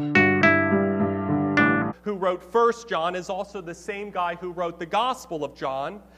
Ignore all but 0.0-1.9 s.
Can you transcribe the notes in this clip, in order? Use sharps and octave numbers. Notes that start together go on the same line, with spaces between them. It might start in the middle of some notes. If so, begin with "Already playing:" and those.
Already playing: D3
G2 F#4
G2 E4
G3
G2
D3
A1 D4